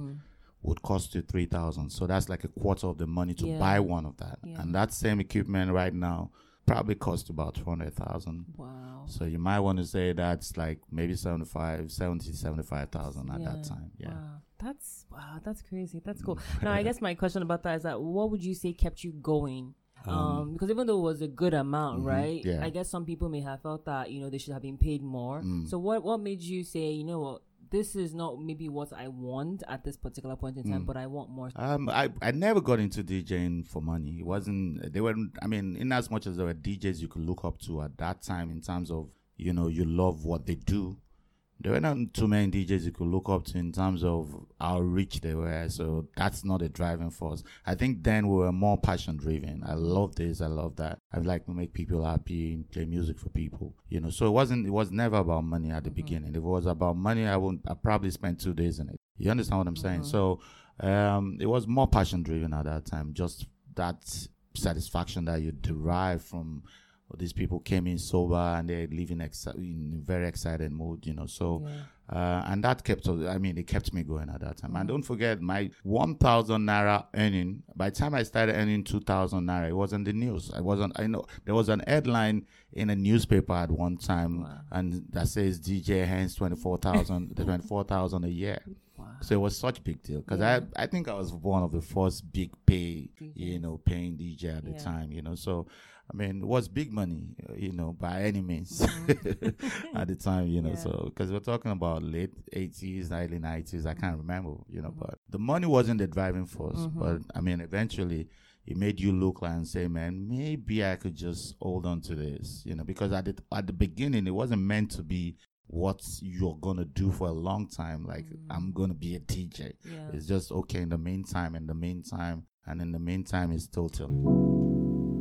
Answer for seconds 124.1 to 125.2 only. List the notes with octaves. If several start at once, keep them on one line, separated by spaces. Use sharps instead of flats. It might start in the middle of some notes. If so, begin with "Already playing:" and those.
Already playing: C#2
C#3 F#3 B3 E4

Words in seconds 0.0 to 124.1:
Mm. would cost you 3,000. So that's like a quarter of the money to Yeah. buy one of that. Yeah. And that same equipment right now probably cost about 200,000. Wow. So you might want to say that's like maybe 75, 70, 75,000 at Yeah. that time. Yeah. Wow. That's wow. That's crazy. That's cool. now, I guess my question about that is that what would you say kept you going? Um, because even though it was a good amount, right? Mm-hmm. yeah. I guess some people may have felt that you know they should have been paid more. Mm. So what what made you say you know what this is not maybe what I want at this particular point in Mm. time, but I want more. Um, I, I never got into DJing for money. It wasn't, they weren't, I mean, in as much as there were DJs you could look up to at that time in terms of, you know, you love what they do. There were not too many DJs you could look up to in terms of how rich they were. So that's not a driving force. I think then we were more passion driven. I love this. I love that. I like to make people happy and play music for people. You know, so it wasn't, it was never about money at the beginning. If it was about money, I would, I probably spent two days in it. You understand what I'm saying? So, um, it was more passion driven at that time. Just that satisfaction that you derive from these people came in sober and they're living exci- in a very excited mood, you know. So, uh, and that kept, I mean, it kept me going at that time. And don't forget, my 1,000 naira earning, by the time I started earning 2,000 naira, it was in the news. I wasn't, I know, there was an headline in a newspaper at one time and that says DJ Hands 24,000, the 24,000 a year. Wow. So it was such a big deal because Yeah. I I think I was one of the first big pay you know paying DJ at the Yeah. time you know so I mean it was big money uh, you know by any means at the time you know Mm-hmm. Yeah. so because we're talking about late 80s early 90s I can't remember you Mm-hmm. know but the money wasn't the driving force but I mean eventually it made you look like and say man maybe I could just hold on to this you know because at the at the beginning it wasn't meant to be what you're gonna do for a long time like i'm gonna be a dj Yeah. it's just okay in the meantime in the meantime and in the meantime, it's still till